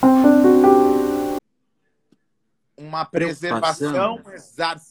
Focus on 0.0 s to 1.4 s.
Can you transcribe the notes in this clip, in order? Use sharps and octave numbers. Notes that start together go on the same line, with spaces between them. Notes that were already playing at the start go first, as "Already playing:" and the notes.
C4
D4
F#4
G4